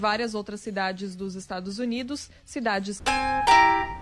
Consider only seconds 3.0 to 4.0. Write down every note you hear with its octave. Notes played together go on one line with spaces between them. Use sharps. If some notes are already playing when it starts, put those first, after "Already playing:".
C4 G#5
E4 G4 A#5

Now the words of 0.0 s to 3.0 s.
várias outras cidades dos Estados Unidos, cidades